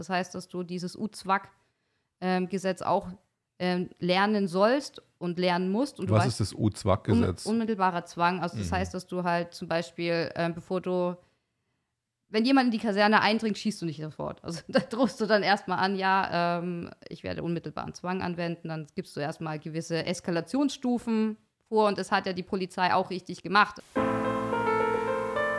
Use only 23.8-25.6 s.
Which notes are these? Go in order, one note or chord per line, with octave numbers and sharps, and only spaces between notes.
A#1 A2 A3 C4 C5
C5
A#4
A4
A#4
A#4
C5
D5